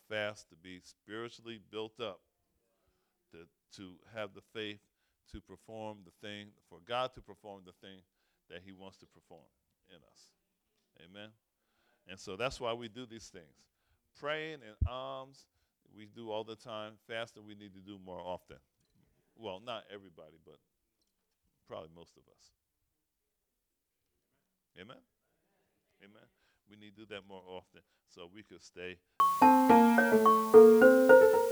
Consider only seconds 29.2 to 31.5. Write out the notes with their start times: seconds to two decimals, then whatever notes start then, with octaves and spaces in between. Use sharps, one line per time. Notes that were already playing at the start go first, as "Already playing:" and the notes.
Already playing: C#6
29.41 C4 A5
29.69 A#3 A5
29.98 C#5
30.12 A3
30.26 C#6
30.54 A#3 A4
30.81 C4 C5
31.09 A#4 C5
31.21 A4
31.33 A#4